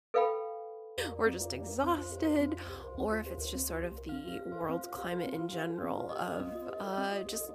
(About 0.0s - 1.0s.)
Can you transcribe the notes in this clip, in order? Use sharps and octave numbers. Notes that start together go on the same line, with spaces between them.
A4 B4 F5 G5 B5